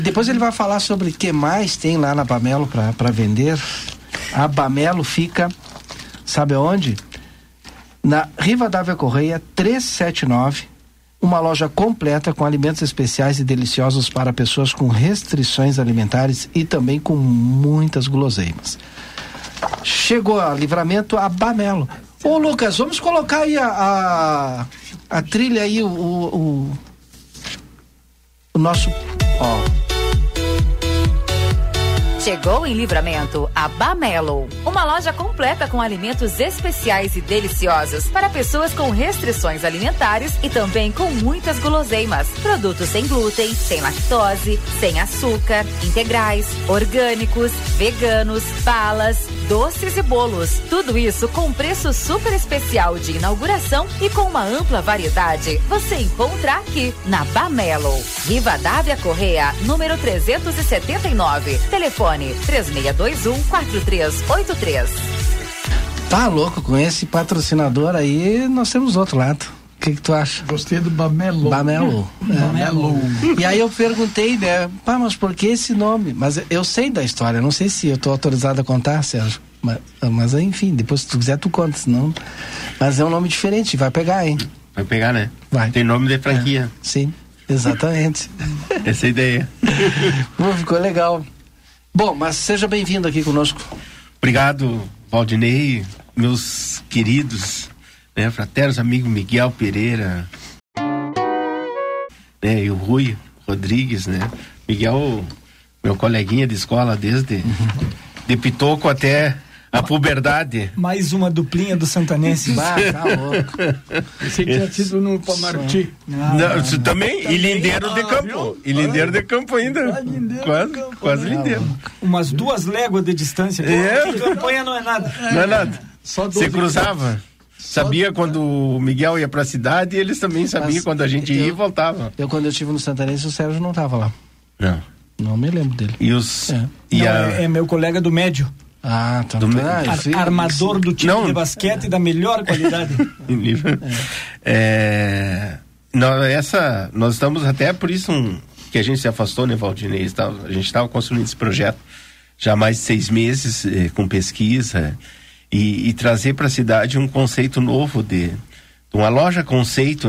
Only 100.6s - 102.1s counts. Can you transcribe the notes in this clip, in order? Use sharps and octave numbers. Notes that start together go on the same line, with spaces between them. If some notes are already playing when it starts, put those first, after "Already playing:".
C#3 D4 F4
D#4 F#4 B4
C#5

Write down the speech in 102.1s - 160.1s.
né, e o Rui Rodrigues, né? Miguel, meu coleguinha de escola desde uhum. de Pitoco até a puberdade. Mais uma duplinha do Santanense. Bah, tá louco. Você tinha tido no Pamarti. Não, não, também, e Lindeiro de Campo. E Lindeiro de Campo ainda. Quase, quase Lindeiro. Umas duas léguas de distância. É. campanha não é nada. Não é nada. Só Você 12 cruzava. Sabia quando o Miguel ia pra cidade e eles também sabiam Mas quando a gente ia eu- e voltava. Eu, quando eu estive no Santanense, o Sérgio não tava lá. Não. Não me lembro dele. E os. É. E Não, a, é, é meu colega do médio. Ah, tá. Do Ah, Ar- sim, armador sim. do time Não. de basquete da melhor qualidade. nível. É, não, essa, nós estamos até por isso um, que a gente se afastou, né, Valdinei? A gente estava construindo esse projeto já há mais de seis meses eh, com pesquisa e, e trazer para a cidade um conceito novo de, uma loja conceito,